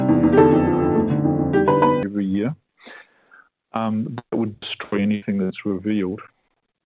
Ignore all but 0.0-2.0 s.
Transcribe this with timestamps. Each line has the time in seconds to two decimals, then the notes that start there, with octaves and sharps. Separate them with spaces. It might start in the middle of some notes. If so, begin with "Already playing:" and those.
Already playing: C3 G3
0.09 E2
0.23 E2
0.33 G4
0.37 D3 A4
0.52 F2
0.67 F3
0.81 G1
0.95 A3
1.10 D3
1.25 F2
1.39 F2
1.53 G3 G4
1.68 D3 B4
1.82 B3 B4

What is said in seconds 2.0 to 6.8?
every year, um, that would destroy anything that's revealed.